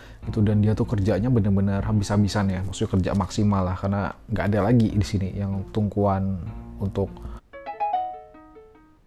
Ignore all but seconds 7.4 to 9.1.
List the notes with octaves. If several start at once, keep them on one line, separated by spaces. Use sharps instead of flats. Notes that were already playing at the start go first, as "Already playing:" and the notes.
E4 C#5
E5 G#5
A4
E5 G#5
E4 D#5 F#5
A4
D#4
A4
D#4